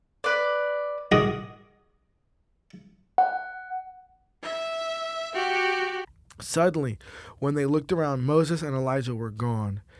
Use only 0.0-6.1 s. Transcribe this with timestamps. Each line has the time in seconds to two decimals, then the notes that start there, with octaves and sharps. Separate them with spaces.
0.24 B4 D5
1.12 D#4 F#4 G#4 A#4 D6 D#6
3.18 F#5
4.43 E5
5.34 F#4 G4